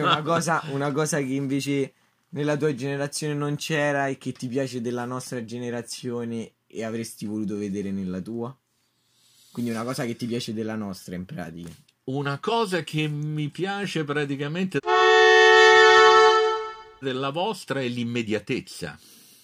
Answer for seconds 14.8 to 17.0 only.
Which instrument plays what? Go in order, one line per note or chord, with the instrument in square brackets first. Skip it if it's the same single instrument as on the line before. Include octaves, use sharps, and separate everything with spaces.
[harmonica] F#4 A4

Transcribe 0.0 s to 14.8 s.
una cosa, una cosa che invece nella tua generazione non c'era e che ti piace della nostra generazione e avresti voluto vedere nella tua? Quindi una cosa che ti piace della nostra in pratica. Una cosa che mi piace praticamente